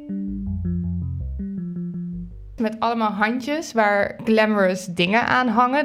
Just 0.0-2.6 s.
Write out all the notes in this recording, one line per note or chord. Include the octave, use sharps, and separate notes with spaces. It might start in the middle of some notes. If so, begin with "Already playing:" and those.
Already playing: D4
G3
A1
F2
F3
F2
C3
C2
G3
F3
F3
F3
G1
G1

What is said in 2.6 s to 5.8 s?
Met allemaal handjes waar glamorous dingen aan hangen.